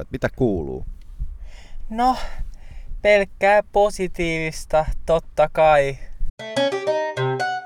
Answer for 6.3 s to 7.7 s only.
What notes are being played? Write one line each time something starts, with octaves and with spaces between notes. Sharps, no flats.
A3
C#4
G4
D#4
C3
F#5